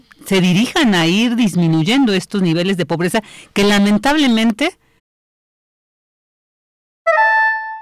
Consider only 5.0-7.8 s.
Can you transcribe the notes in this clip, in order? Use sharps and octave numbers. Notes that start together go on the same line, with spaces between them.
E5
D#5
A5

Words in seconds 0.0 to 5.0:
se dirijan a ir disminuyendo estos niveles de pobreza que lamentablemente